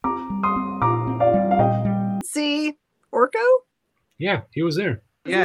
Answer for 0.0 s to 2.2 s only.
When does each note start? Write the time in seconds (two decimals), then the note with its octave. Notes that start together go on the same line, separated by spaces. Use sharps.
0.04 C4 A#5 D6
0.30 G3
0.43 C6 D#6
0.56 C4
0.82 A#2 A#5 D6
1.07 C4
1.20 D5 F5
1.34 G3
1.51 F5
1.59 A#2 D#5 G5
1.85 G3